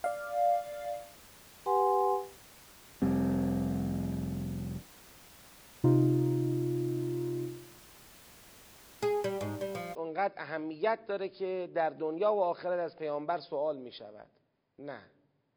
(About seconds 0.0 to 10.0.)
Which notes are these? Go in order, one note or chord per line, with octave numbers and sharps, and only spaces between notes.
D5 F5
G4 B4 F#5 G#5 C6
F1 G3 C4
C3 D#4 F4
G#4
G3
G#2
G3
F3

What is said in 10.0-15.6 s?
اونقدر اهمیت داره که در دنیا و آخرت از پیامبر سوال می شود نه.